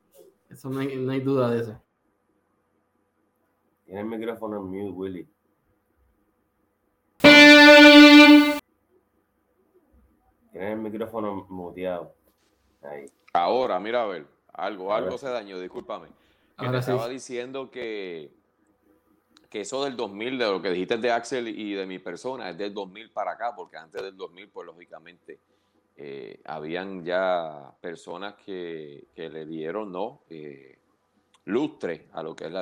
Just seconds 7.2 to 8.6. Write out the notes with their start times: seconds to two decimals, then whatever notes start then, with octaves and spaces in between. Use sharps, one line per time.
7.25 D4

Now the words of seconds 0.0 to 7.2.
Eso no hay, no hay duda de eso. Tiene el micrófono en mute, Willy.